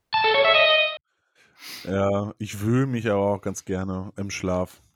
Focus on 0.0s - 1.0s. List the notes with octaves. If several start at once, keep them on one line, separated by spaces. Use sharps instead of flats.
A5
A4
C#5
E5
D#5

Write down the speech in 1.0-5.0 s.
ja, ich wühle mich aber auch ganz gerne im Schlaf.